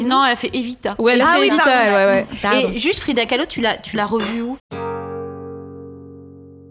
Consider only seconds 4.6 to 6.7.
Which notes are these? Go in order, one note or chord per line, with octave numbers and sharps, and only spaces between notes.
F#2 C#3 A#3 G4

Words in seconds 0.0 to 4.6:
Non, elle a fait Evita. Ouais, elle a Ah fait oui, Evita, pardon, ouais, ouais. Et juste Frida Kahlo, tu l'as, tu l'as revu où?